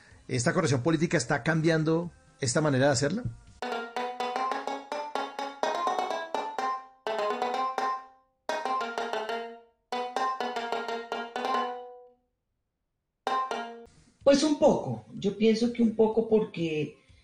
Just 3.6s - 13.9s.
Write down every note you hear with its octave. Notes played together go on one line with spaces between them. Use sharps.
B3
A#3
B3
B3
C4
C#4
C#4
D4
C#4
C#4
D#4
F4
F#4
F#4
E4
D4
C4
A3
G#3
B3
B3
C4
C4
D#4
C4
A#3
A#3
A3
A#3
B3
C4
B3
A#3
A#3
A#3
A#3
B3
C4
B3
C4
A#3